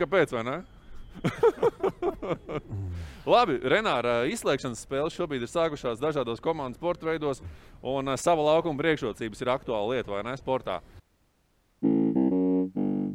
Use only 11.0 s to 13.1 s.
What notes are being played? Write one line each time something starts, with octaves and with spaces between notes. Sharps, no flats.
A1
C2
F#2
G1